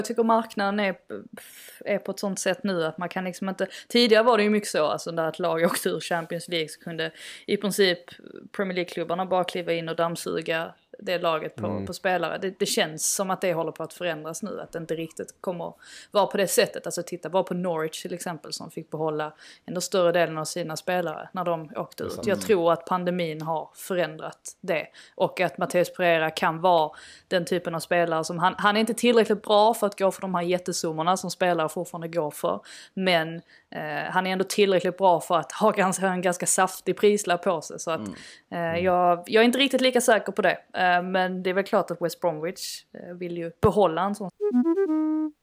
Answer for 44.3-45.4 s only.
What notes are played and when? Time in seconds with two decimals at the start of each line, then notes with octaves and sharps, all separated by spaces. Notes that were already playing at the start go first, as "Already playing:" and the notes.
44.41 G#4
44.52 B3
44.64 E4
44.76 G4
44.87 D#4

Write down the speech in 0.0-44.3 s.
Jag tycker marknaden är, är på ett sånt sätt nu att man kan liksom inte... Tidigare var det ju mycket så, alltså när ett lag åkte ur Champions League så kunde i princip Premier League-klubbarna bara kliva in och dammsuga det laget på, Mm. på spelare. Det, det känns som att det håller på att förändras nu. Att det inte riktigt kommer vara på det sättet. Alltså titta bara på Norwich till exempel som fick behålla ändå större delen av sina spelare när de åkte ut. Jag tror att pandemin har förändrat det. Och att Matteus Pereira kan vara den typen av spelare som han, han är inte tillräckligt bra för att gå för de här jättesummorna som spelare fortfarande går för. Men eh, han är ändå tillräckligt bra för att ha ganska, en ganska saftig prislapp på sig. Så att, eh, jag, jag är inte riktigt lika säker på det. Eh, men det är väl klart att West Bromwich eh, vill ju behålla en sån